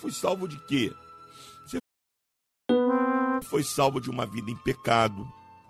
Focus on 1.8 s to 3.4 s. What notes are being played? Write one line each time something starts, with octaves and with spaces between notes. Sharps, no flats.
B3 B4
C4